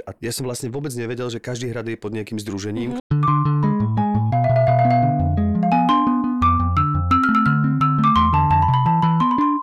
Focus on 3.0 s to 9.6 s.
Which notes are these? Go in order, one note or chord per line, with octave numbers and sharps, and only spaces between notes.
D3
D6
D3 C6
D3
G#3 B5
A2
G#3 G#5
A2
B2 F5
E5
B2
E5
B2 F5
F5
B3
F5
D3
F2
G#3
F3
F5
B3 G#5
D4 C6
B3
B3
F2 D6
F2
D3 E6
F2
C4 E6
F6
A3
E6
D3 F6
C4
D3 E6
A3
D6
E2 C6
D3 A5
F2 A5
B5
C3
B5
E3 A5
E3 B5
B3 C6
B5
D4 C6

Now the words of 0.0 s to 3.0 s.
A ja som vlastne vôbec nevedel, že každý hrad je pod nejakým združením, mm-hmm.